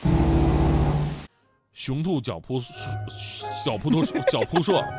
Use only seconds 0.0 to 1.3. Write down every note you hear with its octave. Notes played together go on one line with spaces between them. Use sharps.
D1 A#1 D3 E3